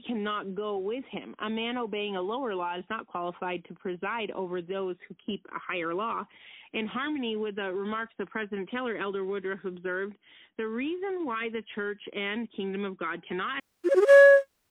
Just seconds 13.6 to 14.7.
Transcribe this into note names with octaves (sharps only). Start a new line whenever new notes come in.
F4
C#5
F#4
G#4
C#5